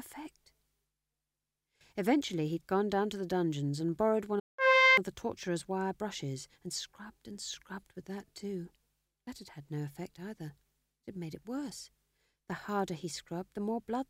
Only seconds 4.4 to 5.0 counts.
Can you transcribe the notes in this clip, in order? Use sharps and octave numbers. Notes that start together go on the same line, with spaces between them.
C5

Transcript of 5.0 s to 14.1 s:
of the torturer's wire brushes and scrubbed and scrubbed with that too. That had had no effect either. It had made it worse. The harder he scrubbed, the more blood